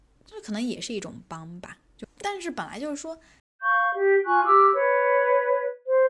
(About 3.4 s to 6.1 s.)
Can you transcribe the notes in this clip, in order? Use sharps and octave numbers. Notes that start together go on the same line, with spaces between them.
F5 C#6 G6
G4
F4 G#5 C#6 F#6
G4 D6 E6 F6
B4 C#5
C5